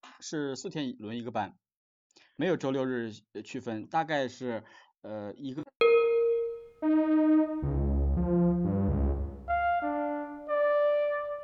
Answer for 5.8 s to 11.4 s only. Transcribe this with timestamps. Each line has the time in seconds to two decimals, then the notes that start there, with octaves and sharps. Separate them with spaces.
5.81 A#4
6.82 D#4
7.62 C#2
8.17 F3
8.64 G2
8.88 C#2
9.48 F5
9.82 D4
10.49 D5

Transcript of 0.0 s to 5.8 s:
是四天一轮一个班，没有周六日呃区分，大概是呃一个